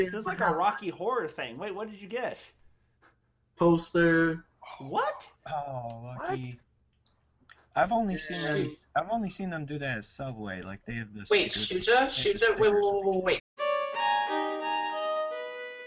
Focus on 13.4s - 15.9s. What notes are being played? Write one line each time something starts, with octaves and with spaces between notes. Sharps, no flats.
C#5 D5
G#5 A#5
D#4 G4
G#5 A#5
D#5
B4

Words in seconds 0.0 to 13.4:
This is like a Rocky Horror thing. Wait, what did you get? Poster. What? oh, lucky. I've only seen them. I've only seen them do that at Subway. Like they have this. Wait, stickers- Shuja? like Shuja? Wait, wait, wait, wait, wait.